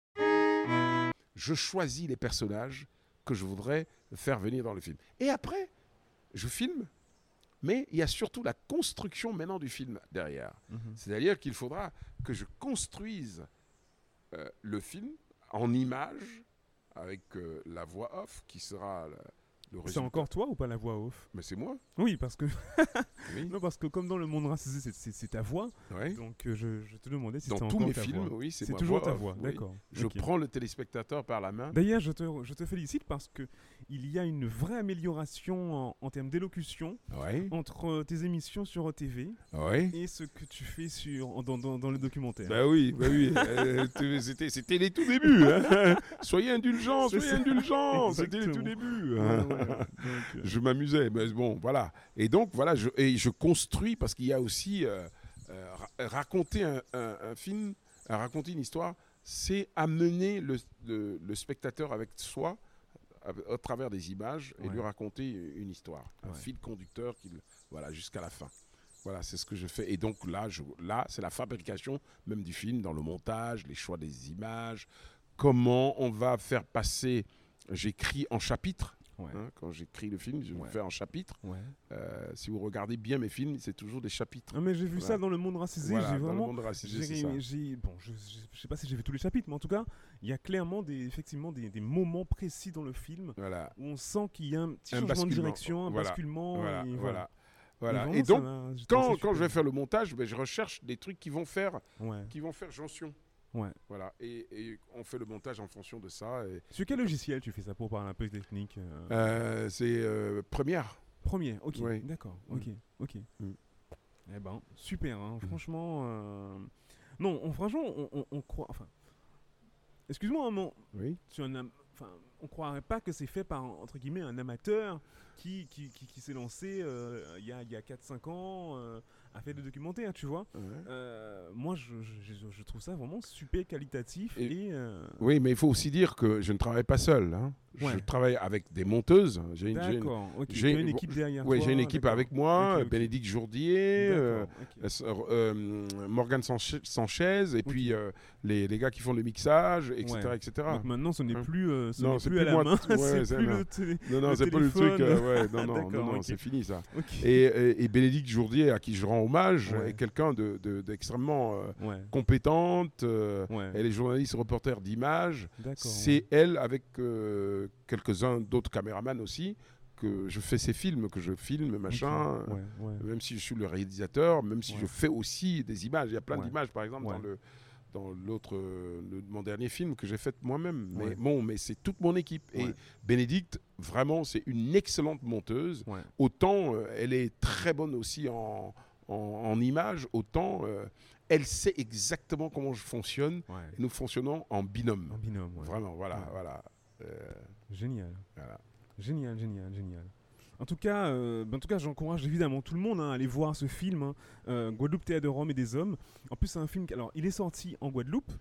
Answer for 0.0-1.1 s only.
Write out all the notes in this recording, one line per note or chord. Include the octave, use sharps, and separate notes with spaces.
D#4 G#4
B2 E4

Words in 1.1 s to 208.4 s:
je choisis les personnages que je voudrais faire venir dans le film. Et après, je filme. Mais il y a surtout la construction maintenant du film derrière. Mhm. C'est-à-dire qu'il faudra que je construise euh, le film en images avec euh, la voix off qui sera le C'est encore toi ou pas la voix off? Mais c'est moi. Oui, parce que Oui. non, parce que comme dans le monde racisé, c'est- ta voix. Ouais. Donc euh, je, je te demandais si c'était tous encore mes ta films, voix. oui, c'est toujours voix ta voix, oui. d'accord. Je prends le téléspectateur par la main. D'ailleurs, je te, je te félicite parce que il y a une vraie amélioration en, en termes d'élocution entre euh, tes émissions sur TV et ce que tu fais sur, dans, dans, dans le documentaire. Bah oui, bah oui. Euh, c'était, c'était les tout débuts. hein. Soyez indulgents, soyez indulgents. C'était les tout débuts. Hein. Donc, je m'amusais, mais bon, voilà. Et donc, voilà, je, et je construis parce qu'il y a aussi euh, euh, ra- raconter un, un- un film, euh, raconter une histoire, c'est amener le, le- le spectateur avec soi à, à travers des images et Ouais. lui raconter une histoire, un fil conducteur, qu'il, voilà, jusqu'à la fin. Voilà, c'est ce que je fais. Et donc là, je, là, c'est la fabrication même du film, dans le montage, les choix des images, comment on va faire passer. J'écris en chapitres. Ouais. hein, quand j'écris le film, je Ouais. fais en chapitres. ouais. Euh, si vous regardez bien mes films, c'est toujours des chapitres. Mais j'ai vu ça dans le monde racisé. Voilà, j'ai dans le vraiment. monde racisé, bon, je, je sais pas si j'ai vu tous les chapitres, mais en tout cas, il y a clairement des, effectivement des, des moments précis dans le film Voilà, où on sent qu'il y a un petit Un changement de direction, un basculement. voilà, et voilà. Et, Voilà. vraiment, Et ça donc, quand, je vais faire le montage, ben, je recherche des trucs qui vont faire, qui vont faire jonction. Ouais. Voilà. Et, et on fait le montage en fonction de ça. et, Sur quel logiciel tu fais ça pour parler un peu technique euh, euh, c'est euh, première. Premier, ok, d'accord, Mm. ok, ok. Mm. Eh ben, super, hein, Mm. franchement. Non, on, franchement, on, on- on croit. Enfin, excuse-moi, un moment. Oui. tu am- enfin, on croirait pas que c'est fait par entre guillemets un amateur qui qui, qui, qui s'est lancé euh, il y a il y a 4 5 ans euh, à faire des documentaires, tu vois. Ouais. Euh, moi je, je, trouve ça vraiment super qualitatif et, Et- euh, Oui, mais il faut aussi dire que je ne travaille pas seul. hein. Ouais. Je travaille avec des monteuses. J'ai une, une- équipe derrière toi, j'ai une équipe avec moi. Bénédicte Jourdier, Morgane Sanche- Sanchez et puis les, les gars qui font le mixage, etc. Ouais. etc. Donc maintenant ce n'est Hein. plus ce Non, plus, à la main, c'est plus le Non, non, c'est pas le truc. euh, non, non, non, c'est fini ça. Et, Bénédicte Jourdier, à qui je rends hommage, est quelqu'un de- de- d'extrêmement euh, compétente. euh. Elle est journaliste reporter d'images. D'accord. C'est elle, avec quelques-uns d'autres caméramans aussi, que je fais ces films, que je filme, machin. Ouais, ouais. Même si je suis le réalisateur, même si Ouais. je fais aussi des images. Il y a plein d'images, par exemple, dans le dans l'autre mon dernier film que j'ai fait moi-même mais Ouais. bon mais c'est toute mon équipe et Ouais. Bénédicte vraiment c'est une excellente monteuse Ouais. autant euh, elle est très bonne aussi en en, en images autant euh, elle sait exactement comment je fonctionne et nous fonctionnons en binôme En binôme, vraiment voilà voilà Euh, Génial. voilà Génial, génial, génial. En tout cas, euh, ben, en tout cas, j'encourage évidemment tout le monde hein, à aller voir ce film, hein, euh, Guadeloupe, théâtre de Rome et des hommes. En plus, c'est un film. qui- Alors, il est sorti en Guadeloupe,